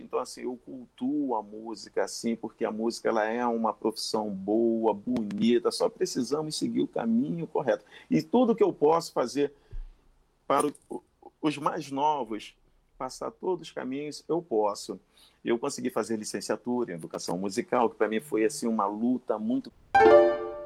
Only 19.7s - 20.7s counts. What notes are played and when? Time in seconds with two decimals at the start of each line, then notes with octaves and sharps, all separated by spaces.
19.95 G5
20.00 A4
20.05 F4
20.10 D5